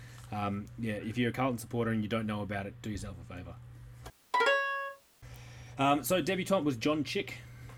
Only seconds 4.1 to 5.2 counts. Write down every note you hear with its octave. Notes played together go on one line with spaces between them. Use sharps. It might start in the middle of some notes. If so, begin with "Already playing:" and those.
B5
A#4
C#5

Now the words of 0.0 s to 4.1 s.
Um, yeah. If you're a Carlton supporter and you don't know about it, do yourself a favour.